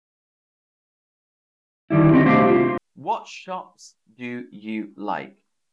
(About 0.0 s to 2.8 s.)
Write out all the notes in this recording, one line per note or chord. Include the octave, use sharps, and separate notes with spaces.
D3 D#3 G3 E4
C4 C#4 G4 D#5
C2 A3 D4 G4 C5 F5
F4